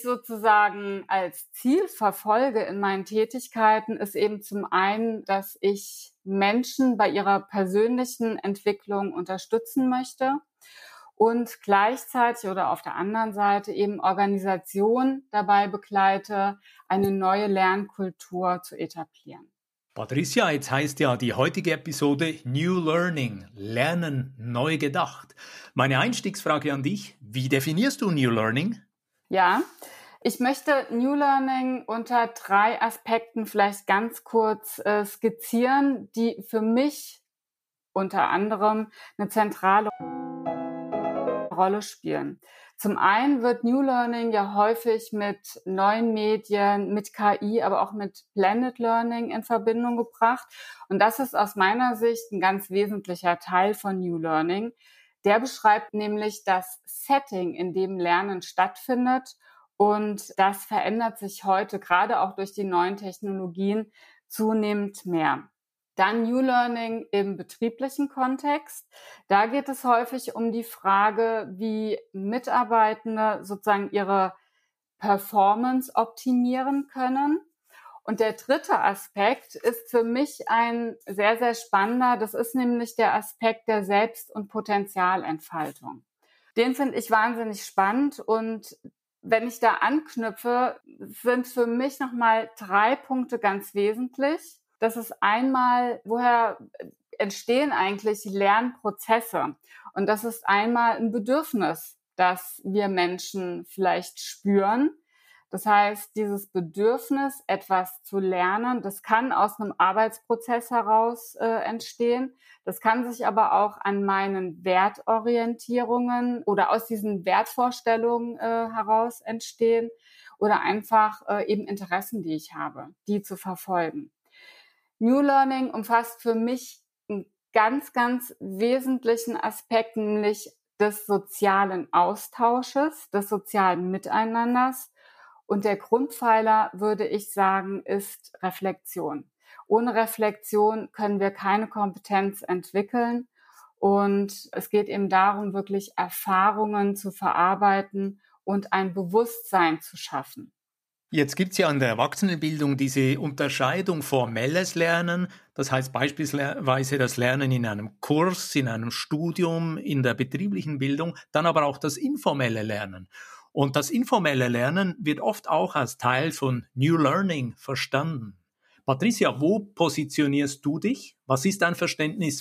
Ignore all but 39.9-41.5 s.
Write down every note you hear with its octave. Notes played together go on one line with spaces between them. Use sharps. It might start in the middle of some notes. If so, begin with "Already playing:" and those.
Already playing: F#5
E3 C4
E3 C4 E5 G#5
E3 G#3 C4 E5 G#5
E5 G#5
C#5 E5
C5 D#5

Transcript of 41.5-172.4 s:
Rolle spielen. Zum einen wird New Learning ja häufig mit neuen Medien, mit KI, aber auch mit Blended Learning in Verbindung gebracht. Und das ist aus meiner Sicht ein ganz wesentlicher Teil von New Learning. Der beschreibt nämlich das Setting, in dem Lernen stattfindet. Und das verändert sich heute gerade auch durch die neuen Technologien zunehmend mehr. Dann New Learning im betrieblichen Kontext. Da geht es häufig um die Frage, wie Mitarbeitende sozusagen ihre Performance optimieren können. Und der dritte Aspekt ist für mich ein sehr, sehr spannender. Das ist nämlich der Aspekt der Selbst- und Potenzialentfaltung. Den finde ich wahnsinnig spannend und wenn ich da anknüpfe, sind für mich nochmal drei Punkte ganz wesentlich. Das ist einmal, woher entstehen eigentlich Lernprozesse? Und das ist einmal ein Bedürfnis, das wir Menschen vielleicht spüren. Das heißt, dieses Bedürfnis, etwas zu lernen, das kann aus einem Arbeitsprozess heraus äh, entstehen. Das kann sich aber auch an meinen Wertorientierungen oder aus diesen Wertvorstellungen äh, heraus entstehen oder einfach äh, eben Interessen, die ich habe, die zu verfolgen. New Learning umfasst für mich einen ganz, ganz wesentlichen Aspekt, nämlich des sozialen Austausches, des sozialen Miteinanders. Und der Grundpfeiler, würde ich sagen, ist Reflexion. Ohne Reflexion können wir keine Kompetenz entwickeln. Und es geht eben darum, wirklich Erfahrungen zu verarbeiten und ein Bewusstsein zu schaffen. Jetzt gibt's ja in der Erwachsenenbildung diese Unterscheidung formelles Lernen, das heißt beispielsweise das Lernen in einem Kurs, in einem Studium, in der betrieblichen Bildung, dann aber auch das informelle Lernen. Und das informelle Lernen wird oft auch als Teil von New Learning verstanden. Patricia, wo positionierst du dich? Was ist dein Verständnis